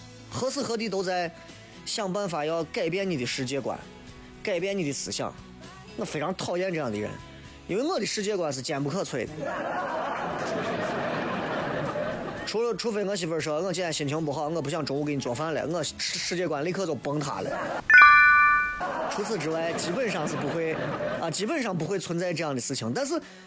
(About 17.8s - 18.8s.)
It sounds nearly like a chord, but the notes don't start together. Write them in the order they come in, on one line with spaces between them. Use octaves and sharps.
A6 F#6 D7 D6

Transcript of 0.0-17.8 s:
何时何地都在想办法要改变你的世界观，改变你的思想。我非常讨厌这样的人，因为我的世界观是坚不可摧的。除了除非我媳妇说我今天心情不好，我不想中午给你做饭了，我世界观立刻就崩塌了。